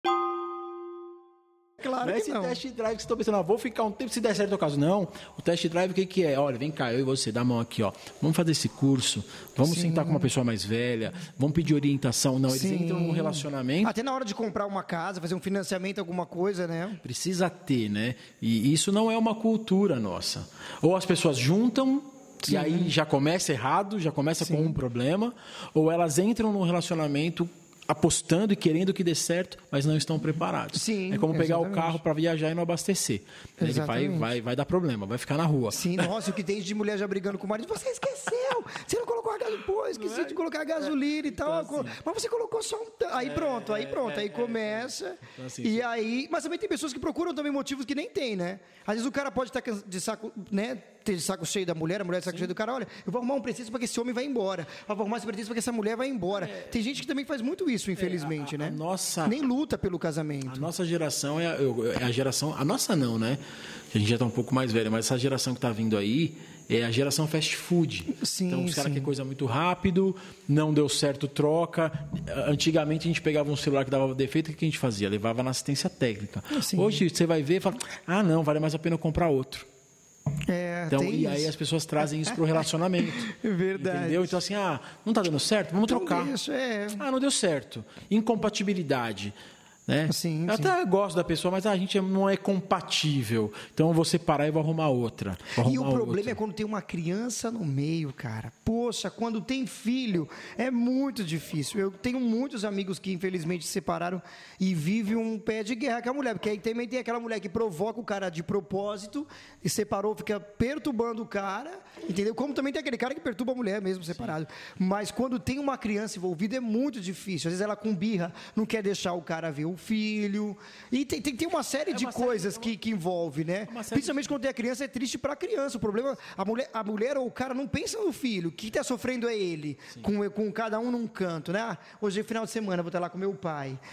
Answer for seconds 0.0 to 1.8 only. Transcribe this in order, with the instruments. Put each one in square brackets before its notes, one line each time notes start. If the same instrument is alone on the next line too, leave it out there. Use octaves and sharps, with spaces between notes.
[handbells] F4 G5 C6 D#6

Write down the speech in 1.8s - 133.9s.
claro não é esse não. test drive que vocês estão pensando, ah, vou ficar um tempo, se der certo o caso. Não, o test drive o que, que é? Olha, vem cá, eu e você, dá a mão aqui, ó. Vamos fazer esse curso, vamos sentar com uma pessoa mais velha, vamos pedir orientação. Não, eles Sim. entram num relacionamento. Até na hora de comprar uma casa, fazer um financiamento, alguma coisa, né? Precisa ter, né? E isso não é uma cultura nossa. Ou as pessoas juntam Sim. e aí já começa errado, já começa Sim. com um problema, ou elas entram num relacionamento apostando e querendo que dê certo, mas não estão preparados. Sim, é como pegar o carro para viajar e não abastecer. Ele vai, vai, vai dar problema, vai ficar na rua. Sim, nossa, o que tem de mulher já brigando com o marido, você esqueceu! Você não colocou a gasolina, pô, esqueci é? de colocar a gasolina é. e tal. Então, assim, mas você colocou só um. Aí pronto, aí pronto, aí começa. Então, assim, e aí. Mas também tem pessoas que procuram também motivos que nem tem, né? Às vezes o cara pode estar de saco, né? De saco cheio da mulher, a mulher de saco Sim. cheio do cara, olha, eu vou arrumar um pretexto para que esse homem vá embora. Eu vou arrumar esse pretexto para que essa mulher vá embora. É. Tem gente que também faz muito isso, infelizmente, é, a, a, né? A nossa, Nem luta pelo casamento. A nossa geração é a, é a geração. A nossa não, né? A gente já está um pouco mais velho, mas essa geração que está vindo aí é a geração fast food. Sim, então os caras querem coisa muito rápido, não deu certo, troca. Antigamente a gente pegava um celular que dava defeito, o que a gente fazia? Levava na assistência técnica. Sim. Hoje você vai ver e fala: ah, não, vale mais a pena comprar outro. É, então, e isso. aí as pessoas trazem isso para o relacionamento. Verdade. Entendeu? Então, assim, ah, não está dando certo? Vamos então, trocar. Isso, é. Ah, não deu certo. Incompatibilidade. Né? Sim, eu sim. até gosto da pessoa, mas a gente não é compatível. Então eu vou separar e vou arrumar outra. Vou arrumar e o problema outra. é quando tem uma criança no meio, cara. Poxa, quando tem filho, é muito difícil. Eu tenho muitos amigos que infelizmente se separaram e vivem um pé de guerra com a mulher. Porque aí também tem aquela mulher que provoca o cara de propósito e separou, fica perturbando o cara, entendeu? Como também tem aquele cara que perturba a mulher mesmo separado. Sim. Mas quando tem uma criança envolvida é muito difícil. Às vezes ela com birra não quer deixar o cara ver filho. E tem, tem, tem uma série é de coisas série, que, que envolve, né? Principalmente de... quando tem a criança, é triste para a criança. O problema, a mulher, a mulher ou o cara não pensa no filho. O que está sofrendo é ele, com, com cada um num canto, né? Ah, hoje é final de semana, vou estar lá com meu pai.